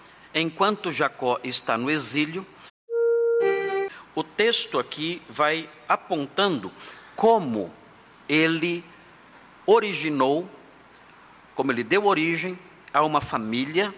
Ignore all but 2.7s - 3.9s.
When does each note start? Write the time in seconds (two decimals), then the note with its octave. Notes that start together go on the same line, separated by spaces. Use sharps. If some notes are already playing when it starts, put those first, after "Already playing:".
2.90 A#4
3.42 G4